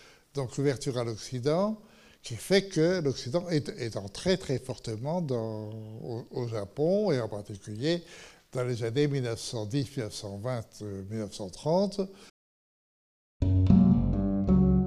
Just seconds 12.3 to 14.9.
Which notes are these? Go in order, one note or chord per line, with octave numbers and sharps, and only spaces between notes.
F#2
C3 F#3 G#3 A#3
F#1
G2
C#2 F#3